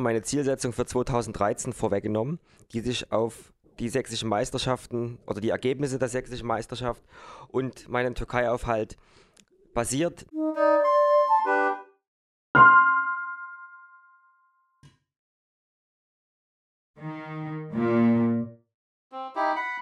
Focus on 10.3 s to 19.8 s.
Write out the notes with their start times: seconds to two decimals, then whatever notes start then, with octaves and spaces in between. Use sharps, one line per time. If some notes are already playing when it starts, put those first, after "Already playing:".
10.33 D#4
10.55 D#4 D5
10.84 C6
11.28 A5
11.45 D4 G4 B4
12.55 C6 F6
16.99 D#3
17.72 A#2
19.12 C4
19.35 D#4 E4 G4
19.56 F#5 B5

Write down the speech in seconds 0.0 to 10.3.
meine Zielsetzung für 2013 vorweggenommen, die sich auf die sächsischen Meisterschaften oder die Ergebnisse der sächsischen Meisterschaft und meinen Türkei-Aufhalt basiert,